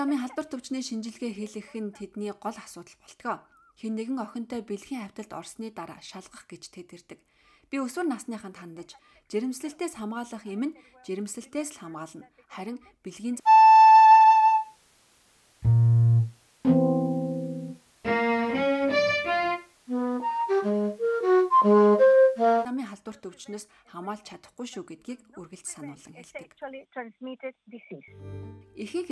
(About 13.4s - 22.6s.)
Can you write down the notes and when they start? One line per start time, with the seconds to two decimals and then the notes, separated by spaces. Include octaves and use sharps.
13.46 A5
15.65 A#2
16.65 E3 B3 C4
18.05 A#3
18.54 C#4
18.90 D5
19.25 F4
19.88 B3
20.21 A#5
20.48 G4
20.64 G#3
21.00 A#4
21.22 F#4
21.51 C6
21.63 G#3
21.99 C5
22.37 A#3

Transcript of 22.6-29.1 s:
замын халдварт өвчнөөс хамгаалж чадахгүй шүү гэдгийг үргэлж сануулсан хэлдэг. Ихэнх